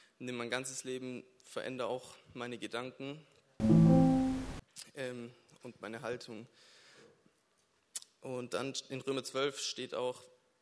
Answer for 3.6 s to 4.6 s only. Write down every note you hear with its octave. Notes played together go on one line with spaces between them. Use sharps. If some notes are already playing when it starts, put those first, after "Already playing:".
Already playing: A2
E3
C4